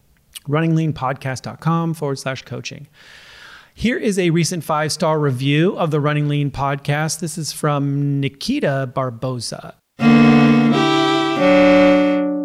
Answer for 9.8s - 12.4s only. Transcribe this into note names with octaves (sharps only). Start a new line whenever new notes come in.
D3 A#3 B3
E4 G4
F#3 D4